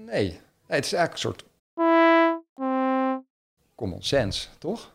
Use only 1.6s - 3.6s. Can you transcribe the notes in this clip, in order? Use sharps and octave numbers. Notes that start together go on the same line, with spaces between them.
E4
C4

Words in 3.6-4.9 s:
common sense, toch?